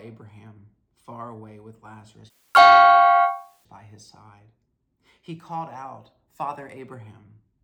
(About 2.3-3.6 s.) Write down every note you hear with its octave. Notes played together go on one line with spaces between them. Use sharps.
F5 G5 C#6 F6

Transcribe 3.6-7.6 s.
by his side. He called out, Father Abraham,